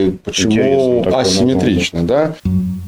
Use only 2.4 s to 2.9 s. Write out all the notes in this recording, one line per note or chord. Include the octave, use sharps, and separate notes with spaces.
F#2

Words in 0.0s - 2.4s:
почему асимметричной. Да?